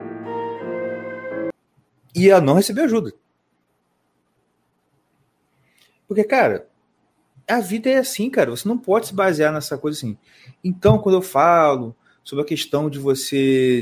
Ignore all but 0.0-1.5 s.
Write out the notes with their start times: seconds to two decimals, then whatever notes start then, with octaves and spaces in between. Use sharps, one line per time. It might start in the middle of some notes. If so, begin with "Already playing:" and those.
Already playing: A2 F3 A#3 D#4 G4
0.25 A#4
0.60 A2 F3 A#3 D#4 G4 C5
1.30 A2 E3 G#3 C#4 E4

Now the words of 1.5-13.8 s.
E ela não recebeu ajuda. Porque, cara, a vida é assim, cara. Você não pode se basear nessa coisa assim. Então, quando eu falo sobre a questão de você.